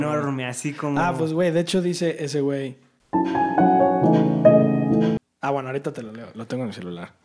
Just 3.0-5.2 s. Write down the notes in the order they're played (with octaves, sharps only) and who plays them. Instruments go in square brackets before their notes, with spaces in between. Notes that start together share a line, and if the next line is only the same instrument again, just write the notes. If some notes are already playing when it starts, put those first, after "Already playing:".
[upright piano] F#3 C#4 E4 A5
G#5
F#3 C#4 E4 F#5
C#5
C#3 E3 A3 D#4
C#3 E3 A3 D#4 D#5
E3 A3 E4